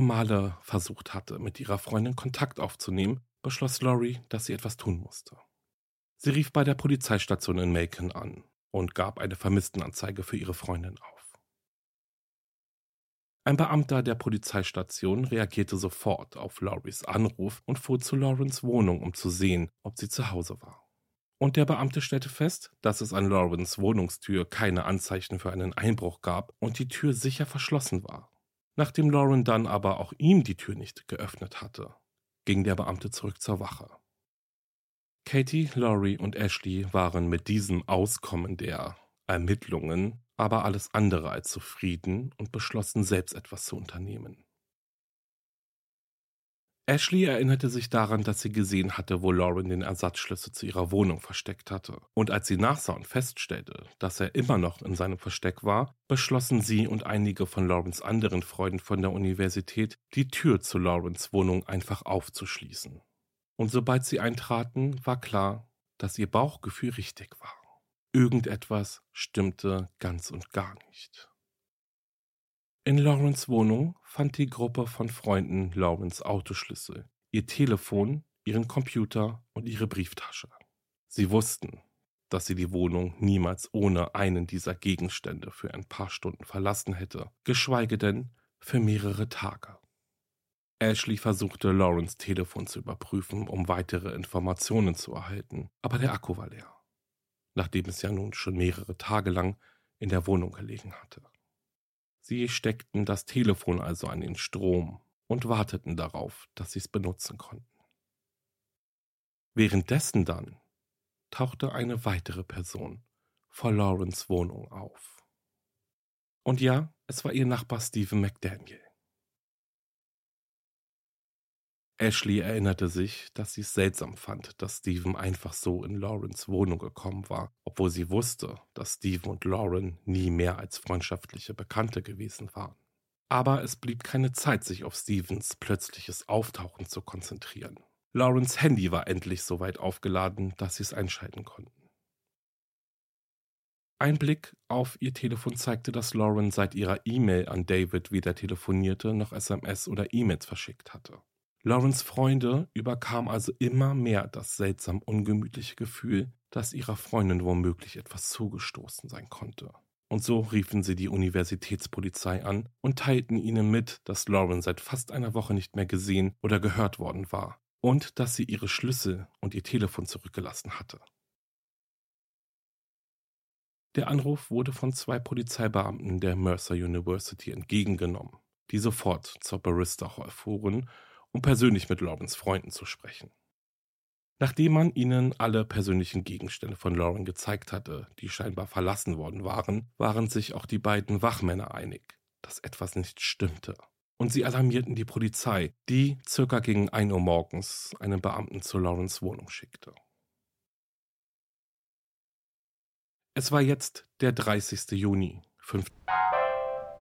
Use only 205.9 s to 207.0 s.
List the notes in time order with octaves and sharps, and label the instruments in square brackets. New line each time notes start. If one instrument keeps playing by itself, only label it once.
[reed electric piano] F#5 G#5 A#5 C6 D#6 F6
C5 D5 E5 G5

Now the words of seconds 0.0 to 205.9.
Male versucht hatte, mit ihrer Freundin Kontakt aufzunehmen, beschloss Laurie, dass sie etwas tun musste. Sie rief bei der Polizeistation in Macon an und gab eine Vermisstenanzeige für ihre Freundin auf. Ein Beamter der Polizeistation reagierte sofort auf Lauries Anruf und fuhr zu Laurens Wohnung, um zu sehen, ob sie zu Hause war und der Beamte stellte fest, dass es an Laurens Wohnungstür keine Anzeichen für einen Einbruch gab und die Tür sicher verschlossen war. Nachdem Lauren dann aber auch ihm die Tür nicht geöffnet hatte, ging der Beamte zurück zur Wache. Katie, Laurie und Ashley waren mit diesem Auskommen der Ermittlungen aber alles andere als zufrieden und beschlossen selbst etwas zu unternehmen. Ashley erinnerte sich daran, dass sie gesehen hatte, wo Lauren den Ersatzschlüssel zu ihrer Wohnung versteckt hatte. Und als sie nachsah und feststellte, dass er immer noch in seinem Versteck war, beschlossen sie und einige von Laurens anderen Freunden von der Universität, die Tür zu Laurens Wohnung einfach aufzuschließen. Und sobald sie eintraten, war klar, dass ihr Bauchgefühl richtig war. Irgendetwas stimmte ganz und gar nicht. In Laurens Wohnung fand die Gruppe von Freunden Laurens Autoschlüssel, ihr Telefon, ihren Computer und ihre Brieftasche. Sie wussten, dass sie die Wohnung niemals ohne einen dieser Gegenstände für ein paar Stunden verlassen hätte, geschweige denn für mehrere Tage. Ashley versuchte, Laurens Telefon zu überprüfen, um weitere Informationen zu erhalten, aber der Akku war leer, nachdem es ja nun schon mehrere Tage lang in der Wohnung gelegen hatte. Sie steckten das Telefon also an den Strom und warteten darauf, dass sie es benutzen konnten. Währenddessen dann tauchte eine weitere Person vor Lawrence Wohnung auf. Und ja, es war ihr Nachbar Stephen McDaniel. Ashley erinnerte sich, dass sie es seltsam fand, dass Stephen einfach so in Laurens Wohnung gekommen war, obwohl sie wusste, dass Stephen und Lauren nie mehr als freundschaftliche Bekannte gewesen waren. Aber es blieb keine Zeit, sich auf Stevens plötzliches Auftauchen zu konzentrieren. Laurens Handy war endlich so weit aufgeladen, dass sie es einschalten konnten. Ein Blick auf ihr Telefon zeigte, dass Lauren seit ihrer E-Mail an David weder telefonierte noch SMS oder E-Mails verschickt hatte. Laurens Freunde überkam also immer mehr das seltsam ungemütliche Gefühl, dass ihrer Freundin womöglich etwas zugestoßen sein konnte. Und so riefen sie die Universitätspolizei an und teilten ihnen mit, dass Lauren seit fast einer Woche nicht mehr gesehen oder gehört worden war und dass sie ihre Schlüssel und ihr Telefon zurückgelassen hatte. Der Anruf wurde von zwei Polizeibeamten der Mercer University entgegengenommen, die sofort zur Barista Hall fuhren, um persönlich mit Laurens Freunden zu sprechen. Nachdem man ihnen alle persönlichen Gegenstände von Lauren gezeigt hatte, die scheinbar verlassen worden waren, waren sich auch die beiden Wachmänner einig, dass etwas nicht stimmte. Und sie alarmierten die Polizei, die circa gegen 1 Uhr morgens einen Beamten zu Laurens Wohnung schickte. Es war jetzt der 30. Juni, fünf